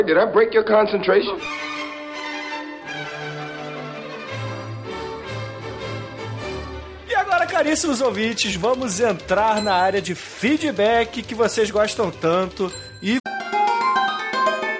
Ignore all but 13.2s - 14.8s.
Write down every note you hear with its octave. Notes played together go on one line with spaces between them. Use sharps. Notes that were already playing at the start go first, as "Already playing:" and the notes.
G5
F5
G#4
A#4
C6
G5
D#6
A4
C5
D#5
A4